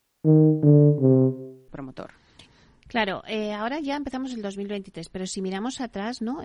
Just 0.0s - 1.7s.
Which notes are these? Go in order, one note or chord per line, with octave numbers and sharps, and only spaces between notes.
D#3
D3
C3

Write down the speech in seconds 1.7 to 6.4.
promotor. Claro, eh, ahora ya empezamos el 2023, pero si miramos atrás, ¿no?